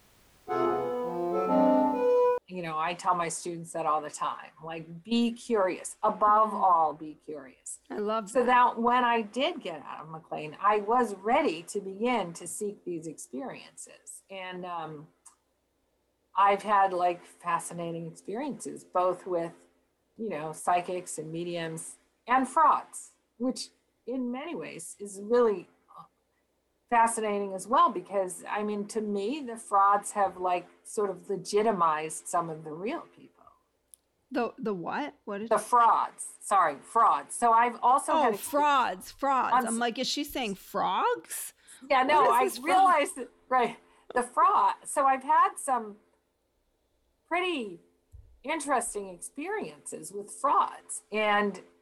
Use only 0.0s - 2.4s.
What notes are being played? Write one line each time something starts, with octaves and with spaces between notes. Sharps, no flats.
C3 F4 G#4 A4 F#5
B3
F3
F#3 A4
G#3 C4 D4
B4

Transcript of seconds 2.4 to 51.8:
You know, I tell my students that all the time. Like be curious. Above all, be curious. I love that. So that when I did get out of McLean, I was ready to begin to seek these experiences. And um I've had like fascinating experiences, both with, you know, psychics and mediums and frauds, which in many ways is really fascinating as well because I mean, to me, the frauds have like sort of legitimized some of the real people. The the what? What is the frauds? Sorry, frauds. So I've also oh had frauds, frauds. I'm, I'm, like, is she saying frogs? Yeah, no, I realized that, right the fraud. So I've had some pretty interesting experiences with frauds, and